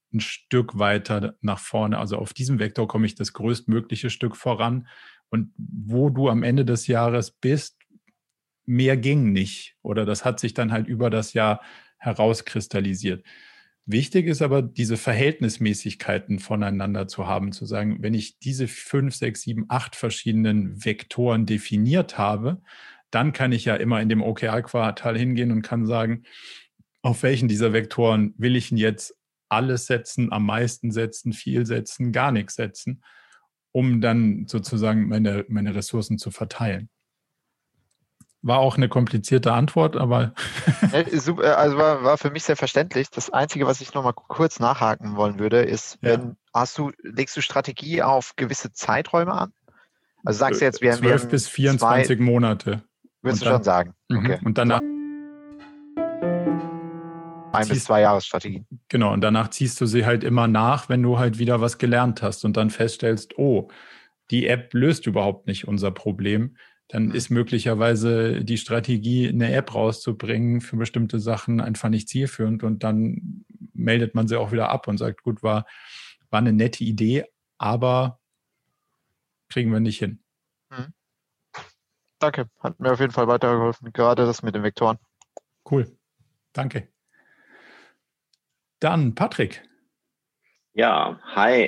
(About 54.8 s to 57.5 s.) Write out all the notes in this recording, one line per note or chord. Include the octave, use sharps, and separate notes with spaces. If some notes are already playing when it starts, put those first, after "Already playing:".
Already playing: D4
E4
F3
E3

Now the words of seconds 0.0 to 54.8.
ein Stück weiter nach vorne. Also auf diesem Vektor komme ich das größtmögliche Stück voran. Und wo du am Ende des Jahres bist, mehr ging nicht. Oder das hat sich dann halt über das Jahr herauskristallisiert. Wichtig ist aber, diese Verhältnismäßigkeiten voneinander zu haben, zu sagen, wenn ich diese fünf, sechs, sieben, acht verschiedenen Vektoren definiert habe, dann kann ich ja immer in dem OKR-Quartal hingehen und kann sagen, auf welchen dieser Vektoren will ich denn jetzt alles setzen, am meisten setzen, viel setzen, gar nichts setzen, um dann sozusagen meine, meine Ressourcen zu verteilen. War auch eine komplizierte Antwort, aber. also war, war für mich sehr verständlich. Das Einzige, was ich nochmal kurz nachhaken wollen würde, ist, wenn ja. hast du, legst du Strategie auf gewisse Zeiträume an? Also sagst du jetzt, wir haben. 12 bis 24 zwei, Monate. Würdest du schon sagen. Mhm. Okay. Und danach